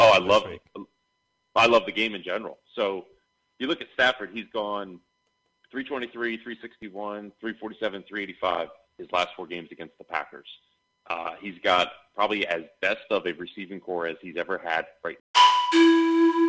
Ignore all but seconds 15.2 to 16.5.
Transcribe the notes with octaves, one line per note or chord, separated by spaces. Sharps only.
B5
E4